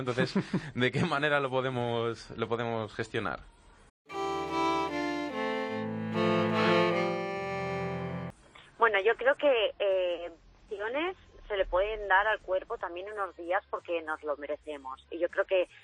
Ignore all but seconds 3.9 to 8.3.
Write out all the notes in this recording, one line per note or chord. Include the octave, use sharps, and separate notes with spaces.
E2 D3 E4 G4
E4 G4
D4 F4
A3 C4
A2
E3
F3 A3
F3 A3
G3
F2 C3 E3